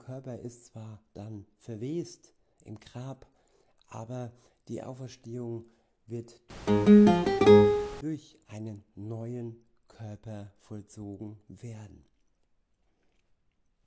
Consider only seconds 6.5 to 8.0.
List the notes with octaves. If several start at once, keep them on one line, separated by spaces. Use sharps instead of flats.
G#2 G#3
G#3
F3 F4
G4
G4
G#2 G#4